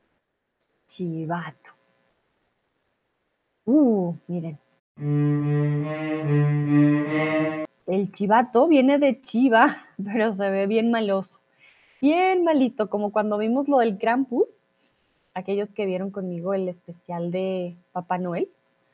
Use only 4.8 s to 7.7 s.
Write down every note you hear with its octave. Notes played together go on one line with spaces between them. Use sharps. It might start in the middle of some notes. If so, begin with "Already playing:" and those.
D3
D3
D#3
D3
D3
D#3